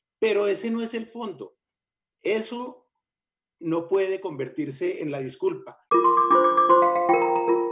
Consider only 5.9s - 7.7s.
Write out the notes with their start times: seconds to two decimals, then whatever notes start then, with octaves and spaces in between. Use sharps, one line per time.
5.91 F4 A#4 D6
6.04 C6
6.17 D6
6.30 D4 F4 C5 D6
6.44 D6
6.57 D6
6.69 F4 C5 C6
6.82 F5
6.95 F5
7.09 F4 A#4 G5
7.22 A#5
7.36 A#5
7.48 F4 A#4